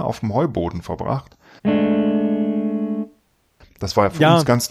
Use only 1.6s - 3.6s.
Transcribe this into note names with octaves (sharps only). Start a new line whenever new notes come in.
G#3 A3 D4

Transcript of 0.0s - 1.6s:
auf dem Heuboden verbracht.